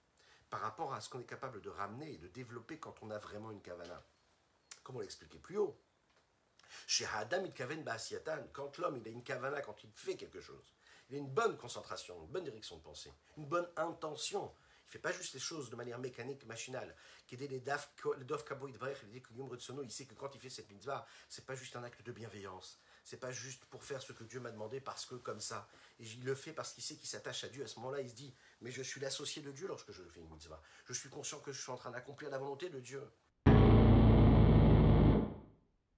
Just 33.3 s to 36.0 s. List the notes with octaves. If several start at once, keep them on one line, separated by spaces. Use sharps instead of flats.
G#1 D#2 A2 C#3